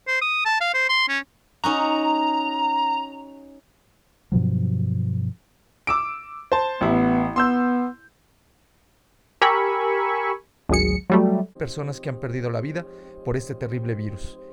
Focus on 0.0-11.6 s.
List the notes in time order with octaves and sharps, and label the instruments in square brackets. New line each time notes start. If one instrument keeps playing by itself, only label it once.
[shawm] C5
D#6
A5
F5
C5
C6
C#4
[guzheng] C#4 D#4 F#4 [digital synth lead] A#5
[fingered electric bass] G2 B2 F3 F#3
[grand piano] D6 E6 D7
C5 A5
[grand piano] A1 E4 [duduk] B3
[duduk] B3 [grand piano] C6 E6 G6
[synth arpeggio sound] G4 A#4 G#5 B5 C#6 E6
G#1 D2 F#3 G#4 C#7
F#3 G3 A3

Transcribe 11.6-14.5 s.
personas que han perdido la vida por este terrible virus.